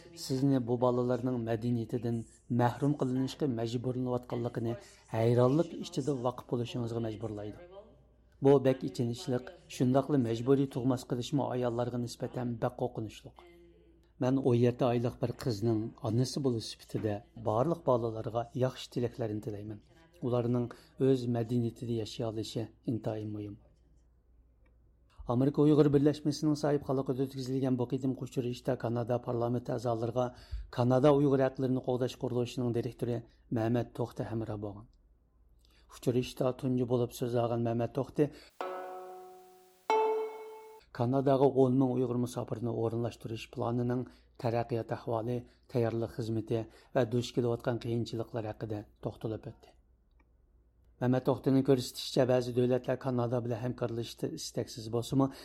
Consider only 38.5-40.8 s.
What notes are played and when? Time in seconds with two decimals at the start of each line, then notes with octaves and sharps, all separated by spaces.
38.61 F#3
39.90 A4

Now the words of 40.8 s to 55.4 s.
Kanadağa 10 min Uyğur musafirini orunlaşdırış planının tərəqqiyat ahvalı, tayarlıq xidməti və duş kelayotqan qiyinçiliklər haqqında toxtulub etdi. Məmməd Oxtunun göstərdikcə bəzi dövlətlər Kanada ilə həmkarlaşdı istəksiz bolsunmu,